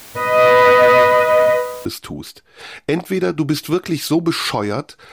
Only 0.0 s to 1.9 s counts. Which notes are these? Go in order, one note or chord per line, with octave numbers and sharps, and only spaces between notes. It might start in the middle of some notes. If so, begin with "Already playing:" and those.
B4 D#5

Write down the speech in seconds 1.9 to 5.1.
es tust. Entweder du bist wirklich so bescheuert